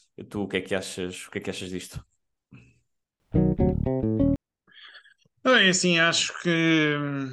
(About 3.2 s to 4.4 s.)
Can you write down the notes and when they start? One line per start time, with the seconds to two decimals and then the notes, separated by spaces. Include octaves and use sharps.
3.34 B1 D#3 E3 F#3
3.59 F1 D2 C3 F#3
3.72 D1
3.86 C3
4.03 A2
4.20 D#1 C#4